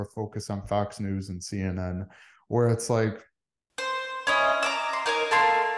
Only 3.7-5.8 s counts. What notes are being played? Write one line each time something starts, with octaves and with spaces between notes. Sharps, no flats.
C5
C#4 E4 D#5
A#5 D6 E6
C6
D#4 A#4 C#5 G#5
A3 A#3 C6